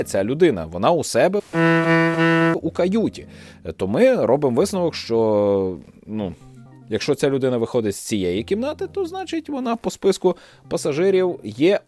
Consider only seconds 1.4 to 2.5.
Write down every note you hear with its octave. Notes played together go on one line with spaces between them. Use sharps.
E3
E3
E3